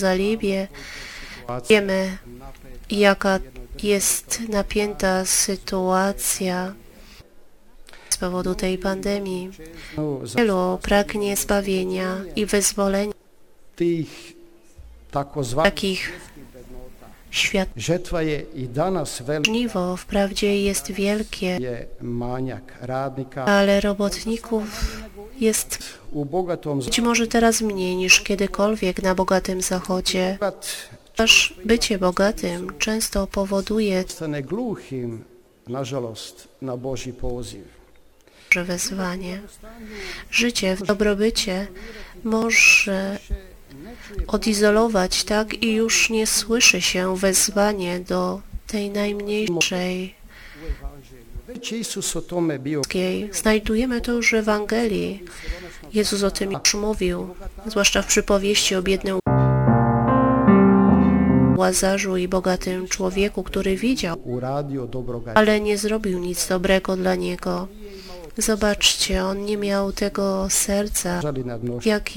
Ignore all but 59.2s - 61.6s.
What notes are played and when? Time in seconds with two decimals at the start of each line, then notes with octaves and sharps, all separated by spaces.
59.26 C2
59.67 A#2
60.08 C4
60.48 G3
60.89 E2
61.29 C3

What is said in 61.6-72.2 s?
Łazarzu i bogatym człowieku, który widział, ale nie zrobił nic dobrego dla niego. Zobaczcie, on nie miał tego serca, jak